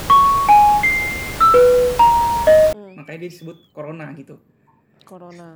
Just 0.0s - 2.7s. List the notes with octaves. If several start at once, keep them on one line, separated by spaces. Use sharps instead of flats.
C#6
G#5
C7
E6
B4
A#5
D#5